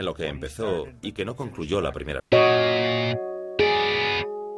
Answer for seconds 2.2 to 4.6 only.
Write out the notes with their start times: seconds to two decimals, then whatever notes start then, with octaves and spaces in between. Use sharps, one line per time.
2.32 A#2 F#4 C#5 D#5
3.59 B3 G#4 D5